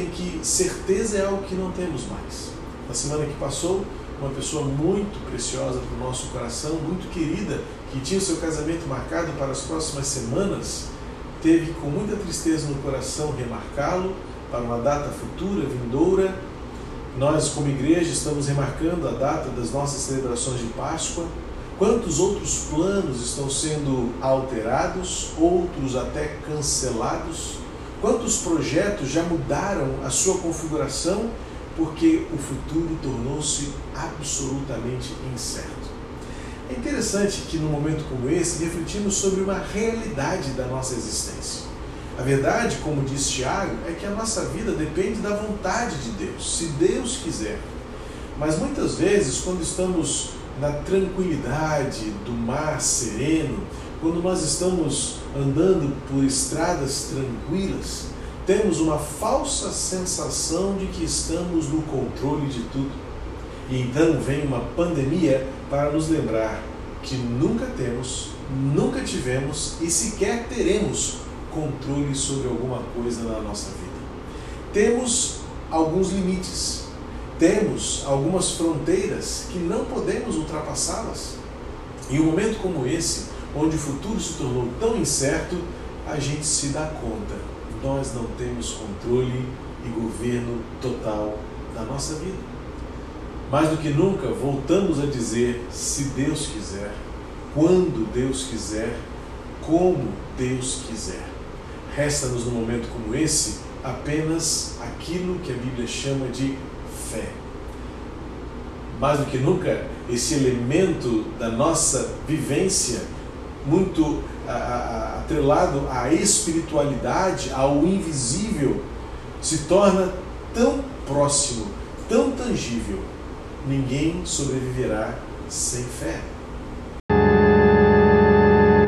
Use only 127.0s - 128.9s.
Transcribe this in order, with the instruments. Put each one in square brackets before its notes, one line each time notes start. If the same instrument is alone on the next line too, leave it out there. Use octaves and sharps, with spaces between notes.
[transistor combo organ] D2 G2 F#3 G#3 G#4 A5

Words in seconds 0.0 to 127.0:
em que certeza é algo que não temos mais. Na semana que passou, uma pessoa muito preciosa para o nosso coração, muito querida, que tinha o seu casamento marcado para as próximas semanas, teve com muita tristeza no coração remarcá-lo para uma data futura, vindoura. Nós, como igreja, estamos remarcando a data das nossas celebrações de Páscoa. Quantos outros planos estão sendo alterados, outros até cancelados? Quantos projetos já mudaram a sua configuração porque o futuro tornou-se absolutamente incerto? É interessante que num momento como esse refletimos sobre uma realidade da nossa existência. A verdade, como diz Tiago, é que a nossa vida depende da vontade de Deus, se Deus quiser. Mas muitas vezes, quando estamos na tranquilidade do mar sereno, quando nós estamos andando por estradas tranquilas, temos uma falsa sensação de que estamos no controle de tudo. E então vem uma pandemia para nos lembrar que nunca temos, nunca tivemos e sequer teremos controle sobre alguma coisa na nossa vida. Temos alguns limites, temos algumas fronteiras que não podemos ultrapassá-las. Em um momento como esse, onde o futuro se tornou tão incerto, a gente se dá conta, nós não temos controle e governo total da nossa vida. Mais do que nunca, voltamos a dizer: se Deus quiser, quando Deus quiser, como Deus quiser. Resta-nos num momento como esse apenas aquilo que a Bíblia chama de fé. Mais do que nunca, esse elemento da nossa vivência, muito atrelado à espiritualidade, ao invisível, se torna tão próximo, tão tangível ninguém sobreviverá sem fé.